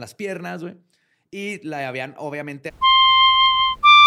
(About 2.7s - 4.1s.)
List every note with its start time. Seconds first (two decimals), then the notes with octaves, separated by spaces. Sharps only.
2.82 C6
3.83 D6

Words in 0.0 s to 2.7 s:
las piernas, güey. Y le habían obviamente